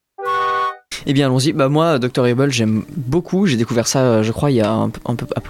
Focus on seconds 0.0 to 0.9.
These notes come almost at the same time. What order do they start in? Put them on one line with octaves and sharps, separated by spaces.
G4 B4 C#6 F#5 D#5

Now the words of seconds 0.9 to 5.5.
Eh bien, allons-y. Bah, moi, Dr. Evil, j'aime beaucoup. J'ai découvert ça, euh, je crois, il y a un, peu- un peu à peu